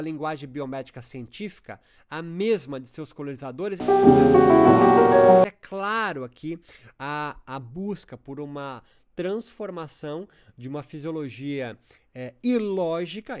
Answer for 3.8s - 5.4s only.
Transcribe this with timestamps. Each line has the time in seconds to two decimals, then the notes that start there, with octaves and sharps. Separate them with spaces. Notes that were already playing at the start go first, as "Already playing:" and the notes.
Already playing: B1
3.88 G4
4.03 E1 E2 C#3 G4
4.34 F#4
4.50 E4
4.65 B1 A#2 F#3 F#4
4.81 G4
4.97 A#4
5.12 C#5
5.28 F#3